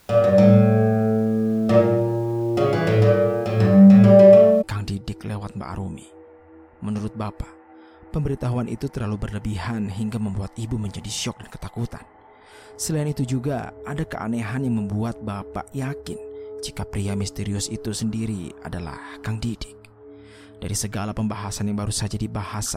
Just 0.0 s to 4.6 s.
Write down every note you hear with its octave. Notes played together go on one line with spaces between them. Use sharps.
A#2
G2
A2
A#2
C#3
E3
A2
A#2
A2
G2
A2
G3
G3
A3